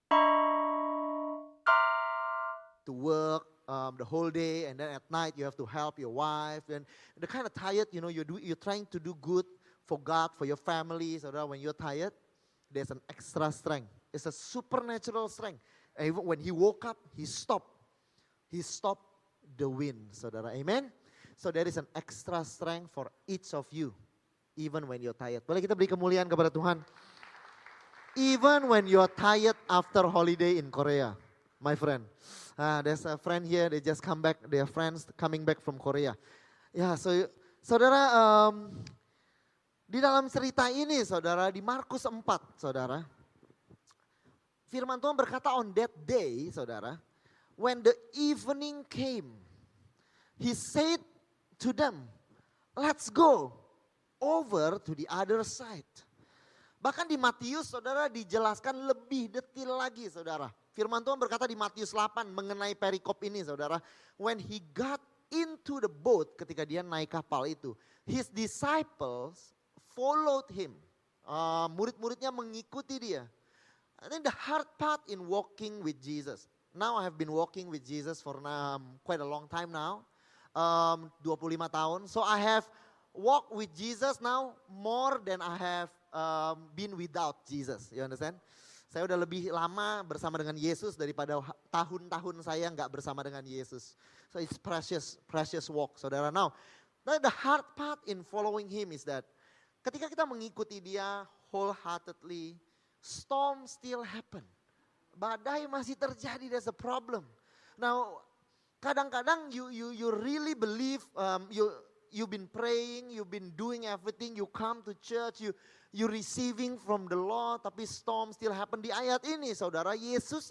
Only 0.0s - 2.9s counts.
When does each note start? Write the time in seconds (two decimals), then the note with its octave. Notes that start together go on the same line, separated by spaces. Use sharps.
0.11 D4 D#5 E5 A#5 B5 C#6
1.66 E5 A#5 C6 D6 F6 F#6